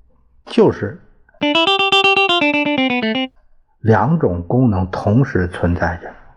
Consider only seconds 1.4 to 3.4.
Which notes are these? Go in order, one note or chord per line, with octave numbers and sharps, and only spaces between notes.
D4
E4
G4
G4
G4
G4
G4
F4
D4
D4
D4
C4
B3
A3
C4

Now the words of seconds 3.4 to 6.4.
两种功能同时存在着。